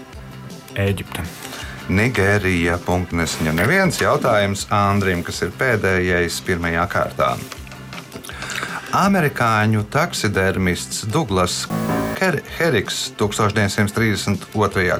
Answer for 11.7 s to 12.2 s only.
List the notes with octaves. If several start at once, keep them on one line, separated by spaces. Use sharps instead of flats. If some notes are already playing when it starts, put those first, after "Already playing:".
Already playing: A1 A2 E3 C#6
A1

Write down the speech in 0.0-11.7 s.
Eģipte. Nigērija. Punkts nesaņem neviens jautājums Andrim, kas ir pēdējais pirmajā kārtā. Amerikāņu taksidermists Douglas